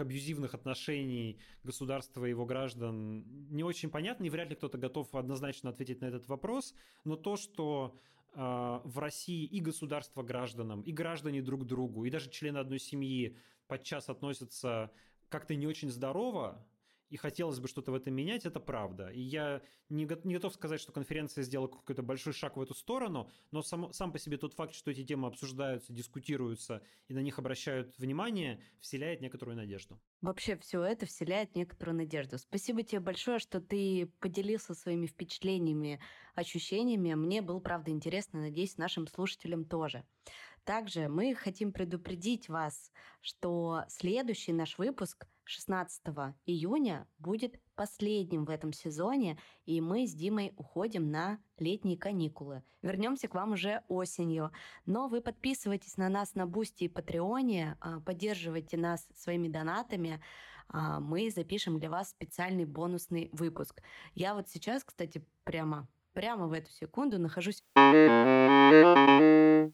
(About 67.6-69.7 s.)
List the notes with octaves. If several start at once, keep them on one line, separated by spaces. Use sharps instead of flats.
C#3
D#3
A#2
C3
C#3
D#3
F3
C#3
C#3
D#3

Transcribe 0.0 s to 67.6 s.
абьюзивных отношений государства и его граждан не очень понятно, и вряд ли кто-то готов однозначно ответить на этот вопрос, но то, что э, в России и государство гражданам, и граждане друг другу, и даже члены одной семьи подчас относятся как-то не очень здорово, и хотелось бы что-то в этом менять, это правда. И я не, не готов сказать, что конференция сделала какой-то большой шаг в эту сторону, но сам, сам по себе тот факт, что эти темы обсуждаются, дискутируются и на них обращают внимание, вселяет некоторую надежду. Вообще все это вселяет некоторую надежду. Спасибо тебе большое, что ты поделился своими впечатлениями, ощущениями. Мне было, правда, интересно, надеюсь, нашим слушателям тоже. Также мы хотим предупредить вас, что следующий наш выпуск– 16 июня будет последним в этом сезоне, и мы с Димой уходим на летние каникулы. Вернемся к вам уже осенью. Но вы подписывайтесь на нас на Boosty и Патреоне, а, поддерживайте нас своими донатами. А, мы запишем для вас специальный бонусный выпуск. Я вот сейчас, кстати, прямо прямо в эту секунду нахожусь